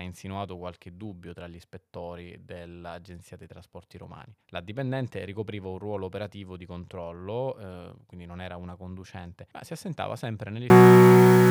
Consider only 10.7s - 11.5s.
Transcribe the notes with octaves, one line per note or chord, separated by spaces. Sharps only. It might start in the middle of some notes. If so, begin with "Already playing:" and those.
Already playing: B2 F#3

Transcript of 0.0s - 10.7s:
insinuato qualche dubbio tra gli ispettori dell'Agenzia dei Trasporti Romani. La dipendente ricopriva un ruolo operativo di controllo, eh, quindi non era una conducente, ma si assentava sempre negli